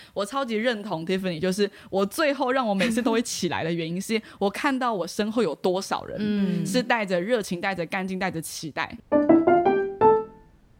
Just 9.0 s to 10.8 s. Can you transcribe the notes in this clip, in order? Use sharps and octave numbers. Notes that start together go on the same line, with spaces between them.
D4 D5
E4 E5
F4 F5
G4 G5
A4 A5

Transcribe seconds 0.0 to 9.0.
我超级认同 Tiffany，就是我最后让我每次都会起来的原因，是我看到我身后有多少人是带着热情、带着干劲、带着期待。